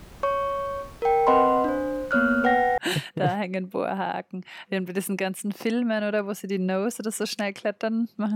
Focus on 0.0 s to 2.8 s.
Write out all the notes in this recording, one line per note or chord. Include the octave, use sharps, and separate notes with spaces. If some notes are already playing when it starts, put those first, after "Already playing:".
C#5 C#6
A#4 G5
C4 B4 D#5 F#5 B5 C6
D4 C5
A#3 B3 C#5 F6 F#6
B4 F#5 G5 A#6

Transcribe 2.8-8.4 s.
da hängen Bohrhaken. Während bei diesen ganzen Filmen, oder wo sie die Nose oder so schnell klettern, machen